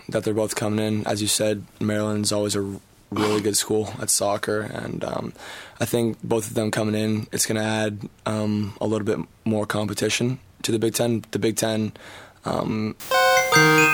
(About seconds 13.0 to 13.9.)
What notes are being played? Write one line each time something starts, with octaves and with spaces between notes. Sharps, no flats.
C5 F#5
C7
D#3 A#4 D#6 G6 C7
D#7 E7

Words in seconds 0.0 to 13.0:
that they're both coming in. As you said, Maryland's always a really good school at soccer, and um, I think both of them coming in, it's going to add um, a little bit more competition to the Big Ten. The Big Ten um,